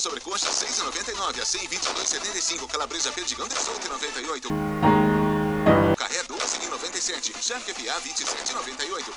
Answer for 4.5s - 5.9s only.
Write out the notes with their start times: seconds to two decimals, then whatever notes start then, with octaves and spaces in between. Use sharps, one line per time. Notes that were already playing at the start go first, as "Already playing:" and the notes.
Already playing: D#2 D#3 G#3
4.83 D#2 D#3 G#3 A#5
5.66 G1 G2 E3 G3 D#5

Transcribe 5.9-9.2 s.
Carré 12,97. Charque FA 27,98.